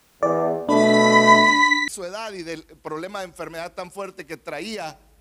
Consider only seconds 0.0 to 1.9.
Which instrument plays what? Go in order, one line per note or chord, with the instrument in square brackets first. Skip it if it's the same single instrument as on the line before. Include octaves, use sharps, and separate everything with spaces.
[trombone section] E2 [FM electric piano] D5
[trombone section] B2 A3 [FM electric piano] D4 [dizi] B5 [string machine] B6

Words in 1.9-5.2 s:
su edad y del problema de enfermedad tan fuerte que traía,